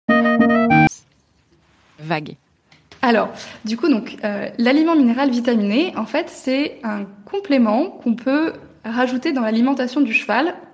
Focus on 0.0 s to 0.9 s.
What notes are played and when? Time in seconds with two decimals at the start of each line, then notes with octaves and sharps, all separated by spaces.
0.09 A#3 D#5
0.24 D#5
0.39 A#3 D#5
0.49 D#5
0.54 E5
0.70 D#3 G5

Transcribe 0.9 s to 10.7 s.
vague. Alors, du coup, donc euh, l'aliment minéral vitaminé, en fait, c'est un complément qu'on peut rajouter dans l'alimentation du cheval